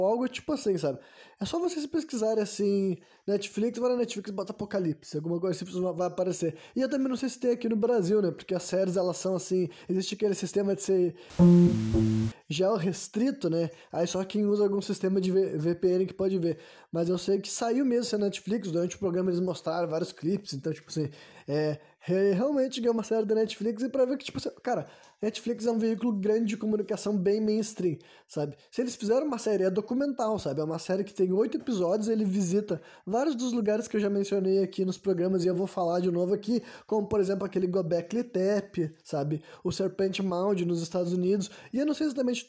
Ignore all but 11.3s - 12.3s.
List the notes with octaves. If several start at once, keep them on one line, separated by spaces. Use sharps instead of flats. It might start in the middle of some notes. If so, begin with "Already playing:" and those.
F3
A2
A2